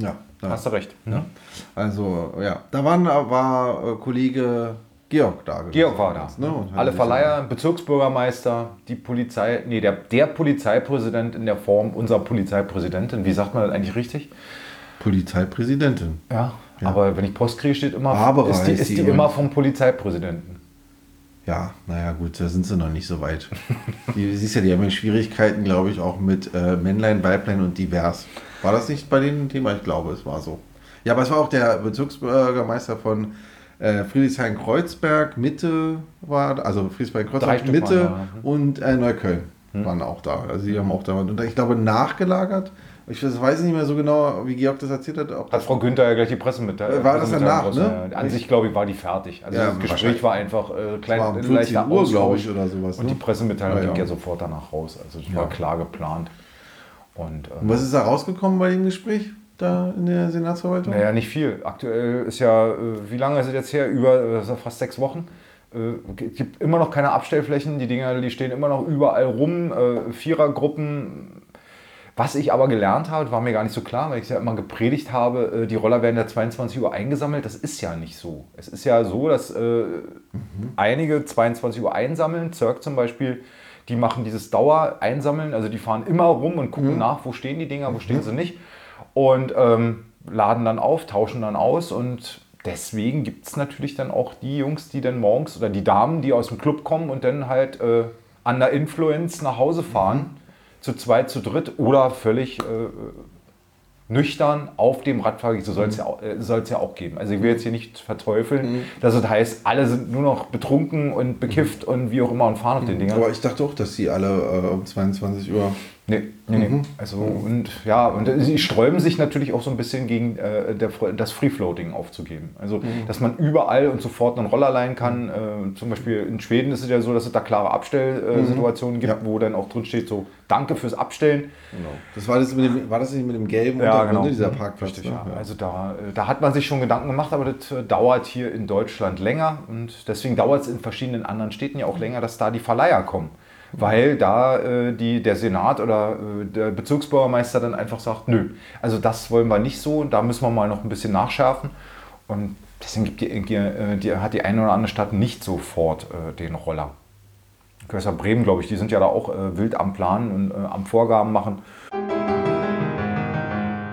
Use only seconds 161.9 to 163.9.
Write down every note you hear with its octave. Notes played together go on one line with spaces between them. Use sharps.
G#3 G4 G5
G#3 E4 E5
G2 G4 G5
D#3 E4 E5
G#3
D#3
G#2
D#3
D#3
G#2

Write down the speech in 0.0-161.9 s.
Ja. Ja. Hast du recht. Ja. Also, ja, da waren, war äh, Kollege Georg da. gewesen. Georg war da. Ne? Alle Verleiher, Bezirksbürgermeister, die Polizei, nee, der, der Polizeipräsident in der Form unserer Polizeipräsidentin. Wie sagt man das eigentlich richtig? Polizeipräsidentin. Ja. Aber wenn ich Post kriege, steht immer, Barbara ist die, ist die die immer. immer vom Polizeipräsidenten. Ja, naja, gut, da sind sie noch nicht so weit. die, siehst ja, die haben ja Schwierigkeiten, glaube ich, auch mit äh, Männlein, Weiblein und divers. War das nicht bei denen ein Thema? Ich glaube, es war so. Ja, aber es war auch der Bezirksbürgermeister von äh, Friedrichshain-Kreuzberg, Mitte war, also Friedrichshain-Kreuzberg, Mitte waren da, hm. und äh, Neukölln waren auch da. Also die haben auch da, und ich glaube, nachgelagert. Ich weiß nicht mehr so genau, wie Georg das erzählt hat. Ob Hat das Frau Günther ja gleich die Pressemitteilung. War das danach, ne? An sich, glaube ich, war die fertig. Also Ja, das Gespräch war einfach äh, klein, war um ein 14 leichter Uhr, glaube ich, oder sowas. Und ne? die Pressemitteilung Ja, ging ja. ja sofort danach raus. Also Ja. war klar geplant. Und, äh, was ist da rausgekommen bei dem Gespräch da in der Senatsverwaltung? Naja, nicht viel. Aktuell ist ja, äh, wie lange ist es jetzt her? Über äh, fast sechs Wochen. Äh, Es gibt immer noch keine Abstellflächen. Die Dinger, die stehen immer noch überall rum. Äh, Vierergruppen. Was ich aber gelernt habe, war mir gar nicht so klar, weil ich ja immer gepredigt habe, äh, die Roller werden ja 22 Uhr eingesammelt. Das ist ja nicht so. Es ist ja so, dass äh, einige 22 Uhr einsammeln. Zirk zum Beispiel, die machen dieses Dauer-Einsammeln. Also die fahren immer rum und gucken nach, wo stehen die Dinger, wo stehen sie nicht. Und ähm, laden dann auf, tauschen dann aus. Und deswegen gibt es natürlich dann auch die Jungs, die dann morgens oder die Damen, die aus dem Club kommen und dann halt äh, an der Influence nach Hause fahren. Zu zweit, zu dritt oder völlig äh, nüchtern auf dem Radfahrweg. So soll es ja, au- äh, ja auch geben. Also ich will jetzt hier nicht verteufeln, dass es heißt, alle sind nur noch betrunken und bekifft und wie auch immer und fahren auf den Dingern. Aber ich dachte auch, dass die alle äh, um 22 Uhr. Nee, nee, nee. Also und ja, und sie sträuben sich natürlich auch so ein bisschen gegen äh, der, das Free Floating aufzugeben. Also, dass man überall und sofort einen Roller leihen kann. Äh, zum Beispiel in Schweden ist es ja so, dass es da klare Abstellsituationen gibt, Ja. wo dann auch drin steht, so Danke fürs Abstellen. Genau. Das war das mit dem, war das nicht mit dem gelben Ja, Untergrund, genau. ne, dieser Parkplatz? Richtig, ne? ja. Also da, äh, da hat man sich schon Gedanken gemacht, aber das äh, dauert hier in Deutschland länger und deswegen dauert es in verschiedenen anderen Städten ja auch länger, dass da die Verleiher kommen. Weil da äh, die, der Senat oder äh, der Bezirksbürgermeister dann einfach sagt, nö, also das wollen wir nicht so, da müssen wir mal noch ein bisschen nachschärfen. Und deswegen gibt die, äh, die, hat die eine oder andere Stadt nicht sofort äh, den Roller. Köster Bremen, glaube ich, die sind ja da auch äh, wild am Planen und äh, am Vorgaben machen,